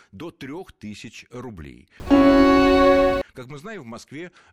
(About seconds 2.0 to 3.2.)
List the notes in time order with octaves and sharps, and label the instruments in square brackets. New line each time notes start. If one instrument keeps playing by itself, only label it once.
[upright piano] C#4 E4 [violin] F#4 C#5